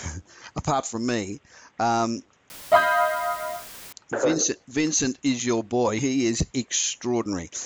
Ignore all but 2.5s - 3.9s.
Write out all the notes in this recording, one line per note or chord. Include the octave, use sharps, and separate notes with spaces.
D#5 F5 B5 D#6 G6